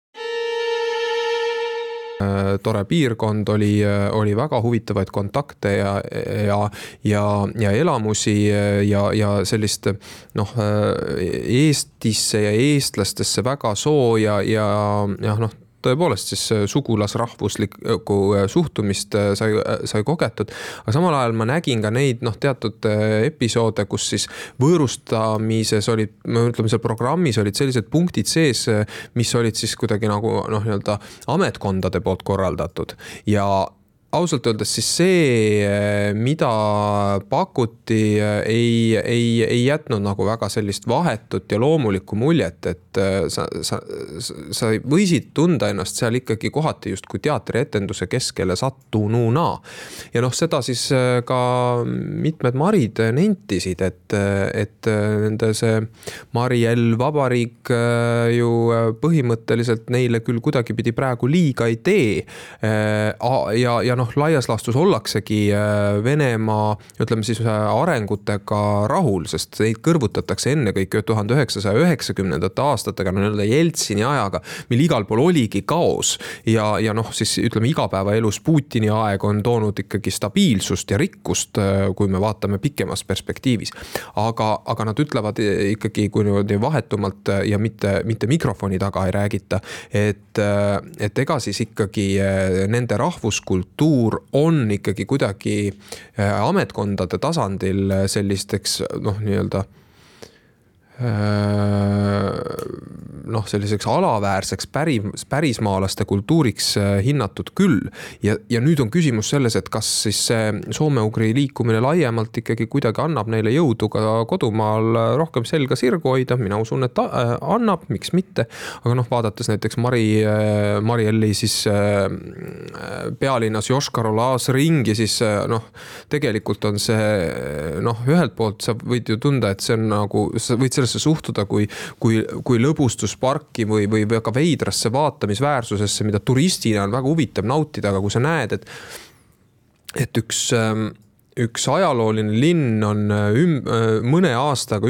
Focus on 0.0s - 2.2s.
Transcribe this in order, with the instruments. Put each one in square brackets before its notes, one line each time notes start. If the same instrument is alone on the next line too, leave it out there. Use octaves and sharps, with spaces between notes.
[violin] A4 A#4